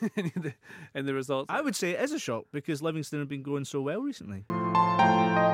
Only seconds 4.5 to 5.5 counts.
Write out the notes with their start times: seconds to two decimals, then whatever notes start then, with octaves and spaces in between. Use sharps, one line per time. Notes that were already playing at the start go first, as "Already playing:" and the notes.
Already playing: A2 F3 A3 C6
4.75 A5 C6
4.99 A2 F3 A3 G5 A#5
5.37 D#5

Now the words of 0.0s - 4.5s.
any of the, in the results. I would say it is a shock because Livingston have been going so well recently,